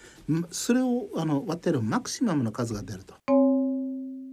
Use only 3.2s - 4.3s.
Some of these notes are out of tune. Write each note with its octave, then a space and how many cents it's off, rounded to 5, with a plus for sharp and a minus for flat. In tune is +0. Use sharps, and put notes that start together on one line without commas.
C4 +10 C#5 +5 G#5 +0